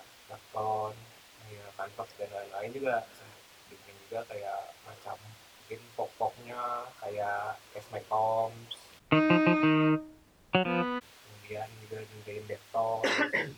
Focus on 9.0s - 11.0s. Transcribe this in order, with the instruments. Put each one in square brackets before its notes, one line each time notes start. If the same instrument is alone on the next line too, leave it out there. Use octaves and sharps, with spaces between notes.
[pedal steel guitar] D#3 [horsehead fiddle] D#4
[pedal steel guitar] F3
F3
D#3
F#3
[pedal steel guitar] F3 [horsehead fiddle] B3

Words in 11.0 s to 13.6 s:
kemudian juga dengerin Deftones.